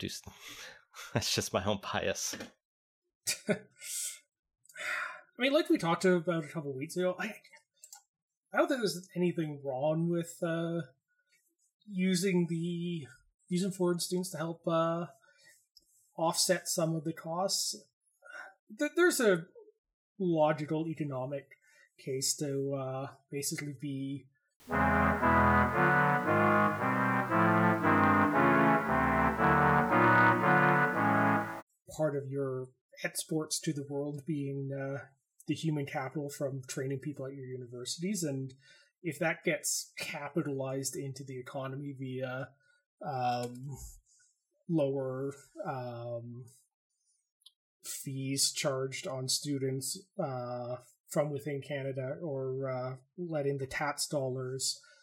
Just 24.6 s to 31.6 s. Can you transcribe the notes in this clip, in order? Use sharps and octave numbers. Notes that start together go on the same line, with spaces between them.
E2 C#3 E3 G#3 C4
E2 B2 G#3 B3 E4
D3 F#3 B3 F4
G#2 D#3 G#3 F4
B2 G3 C4
A2 F3 A3 E4
G2 D#3 G#3 C4 E4
C#3 E3 A3 C#4 F4
D2 C3 E3 A3 C4
D#2 D3 F#3 E4
A#2 F#3 B3 D#4 F4
D3 F#3 B3 F4
A2 E3 G#3 C#4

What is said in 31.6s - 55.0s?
part of your exports to the world being uh, the human capital from training people at your universities. And if that gets capitalized into the economy via um, lower um, fees charged on students uh, from within Canada or uh, letting the tax dollars